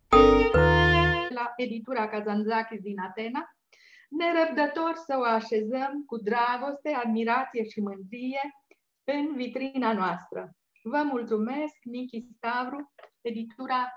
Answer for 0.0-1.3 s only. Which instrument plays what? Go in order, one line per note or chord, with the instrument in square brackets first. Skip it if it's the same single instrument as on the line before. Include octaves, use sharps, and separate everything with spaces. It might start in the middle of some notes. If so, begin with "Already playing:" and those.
[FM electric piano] G1 C4 D4 [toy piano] A4 G5 D#6 [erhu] A#4
[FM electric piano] D#2 D#3 A#5 [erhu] F4 [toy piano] B4